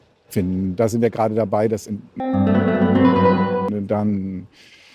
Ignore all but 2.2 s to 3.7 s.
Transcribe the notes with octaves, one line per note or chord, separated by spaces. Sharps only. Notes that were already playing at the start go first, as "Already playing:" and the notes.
Already playing: C4
G2
A3
F#3 B3
A3
G2
B3
F#3 C4
B4
G2 B4
B4
F#3